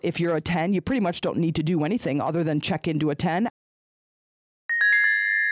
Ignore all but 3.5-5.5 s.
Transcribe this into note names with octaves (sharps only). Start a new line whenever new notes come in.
A#6
G#6
C7
A6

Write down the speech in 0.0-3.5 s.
If you're a 10, you pretty much don't need to do anything other than check into a 10.